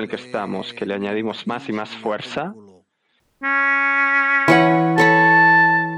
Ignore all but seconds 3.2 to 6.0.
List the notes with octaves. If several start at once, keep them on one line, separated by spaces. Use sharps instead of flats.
C#4
E3 C#5 F#5
A4 C#5 A5 B5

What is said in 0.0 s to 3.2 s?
en el que estamos, que le añadimos más y más fuerza,